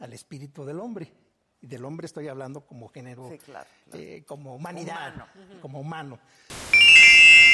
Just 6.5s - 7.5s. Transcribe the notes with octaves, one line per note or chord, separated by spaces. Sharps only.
D7
F7
E7
C7
D7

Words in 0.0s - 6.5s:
al espíritu del hombre. Y del hombre estoy hablando como género, Sí, claro, claro. eh, como humanidad, como humano.